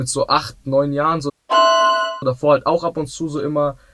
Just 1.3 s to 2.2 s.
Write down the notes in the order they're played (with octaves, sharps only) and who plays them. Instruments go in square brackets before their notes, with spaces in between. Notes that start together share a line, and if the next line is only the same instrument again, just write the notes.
[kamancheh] E5 F#6 [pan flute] C6